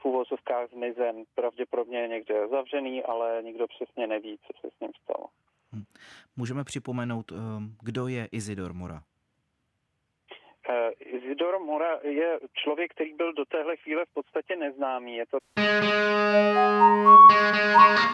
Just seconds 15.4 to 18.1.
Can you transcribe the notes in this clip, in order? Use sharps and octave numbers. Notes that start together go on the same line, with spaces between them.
G#3
G#3
D#5
F#5
A#5
C#6
G#3
G#3
A#5
G#3 C#6
A#3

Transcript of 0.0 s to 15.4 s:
úvozovkách zmizen, pravděpodobně někde zavřený, ale nikdo přesně neví, co se s ním stalo. Hm. Můžeme připomenout, eh, kdo je Izidor Mora? Eh, Isidor Mora je člověk, který byl do téhle chvíle v podstatě neznámý. Je to